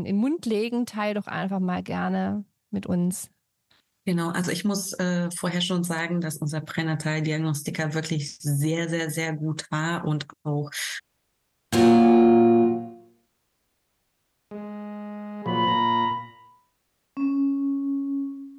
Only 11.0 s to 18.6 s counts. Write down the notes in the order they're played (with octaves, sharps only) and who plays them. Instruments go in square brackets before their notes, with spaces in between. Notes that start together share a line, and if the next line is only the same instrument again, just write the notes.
[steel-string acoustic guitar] A#2 F#3 F4
[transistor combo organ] G#3
[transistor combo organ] A#2 F3 F#3 [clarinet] B5
[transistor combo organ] A#2 A#5
[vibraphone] C#4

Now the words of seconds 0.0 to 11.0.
in den Mund legen, teil doch einfach mal gerne mit uns. Genau, also ich muss äh, vorher schon sagen, dass unser Pränataldiagnostiker wirklich sehr, sehr, sehr gut war und auch